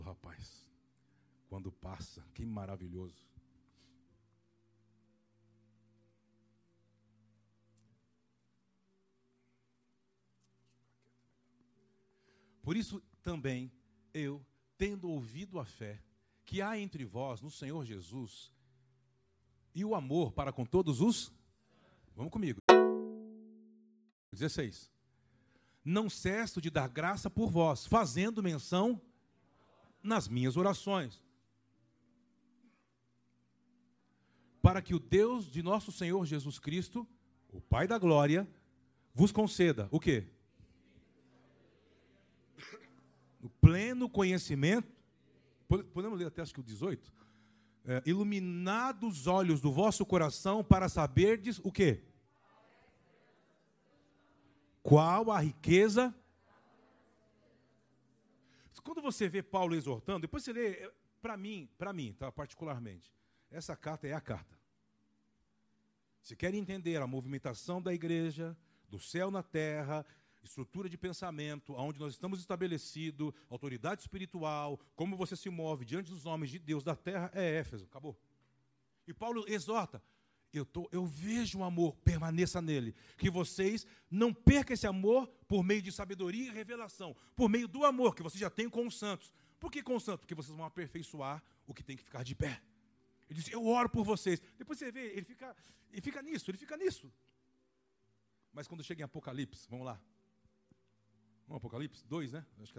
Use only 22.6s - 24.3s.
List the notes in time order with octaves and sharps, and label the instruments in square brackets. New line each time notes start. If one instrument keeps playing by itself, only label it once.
[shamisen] A3 F#4 B4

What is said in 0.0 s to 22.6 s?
rapaz. Quando passa, que maravilhoso. Por isso também eu, tendo ouvido a fé que há entre vós no Senhor Jesus e o amor para com todos os. Vamos comigo,